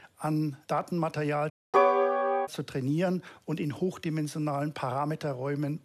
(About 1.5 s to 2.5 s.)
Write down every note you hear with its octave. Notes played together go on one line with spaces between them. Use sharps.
B3 G4 C#5 D6